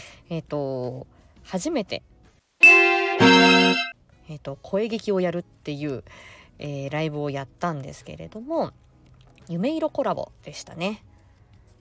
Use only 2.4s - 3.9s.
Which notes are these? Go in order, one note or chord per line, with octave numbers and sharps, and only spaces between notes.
F4 G4 E7
F#3 C4 A#4 F5 E6 G6